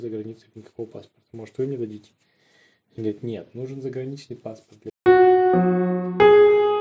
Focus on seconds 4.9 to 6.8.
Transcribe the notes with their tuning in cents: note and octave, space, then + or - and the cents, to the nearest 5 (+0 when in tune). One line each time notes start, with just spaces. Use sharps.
F#4 -10
F#3 -40
G#4 +0